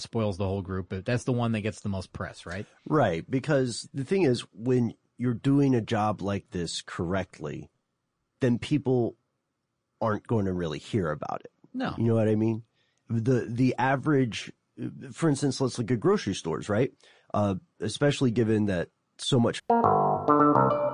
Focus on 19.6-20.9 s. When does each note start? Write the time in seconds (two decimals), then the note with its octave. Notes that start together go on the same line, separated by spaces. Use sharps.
19.70 A#3
19.84 G1
20.28 D3
20.40 D3
20.55 C2
20.70 D5